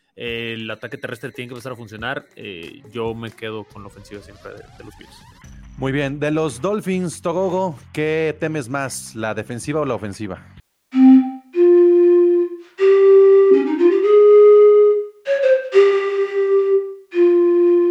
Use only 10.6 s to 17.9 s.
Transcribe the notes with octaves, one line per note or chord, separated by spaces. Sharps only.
C4
F4
G4
C#4
D#4
F4
G4
G#4
C#5
C5
G4
F4